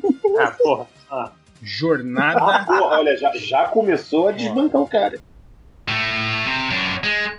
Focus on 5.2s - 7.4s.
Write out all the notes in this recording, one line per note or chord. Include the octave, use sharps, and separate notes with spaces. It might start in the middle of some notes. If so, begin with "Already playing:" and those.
A2 A3
C3
F#2 D4
G#3